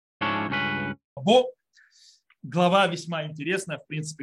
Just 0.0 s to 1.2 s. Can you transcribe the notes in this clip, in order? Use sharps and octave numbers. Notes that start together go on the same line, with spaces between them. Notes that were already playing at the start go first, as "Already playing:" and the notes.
G#2 F3 C#4 D4 E4 C#5
C#2 G2 C#4 B4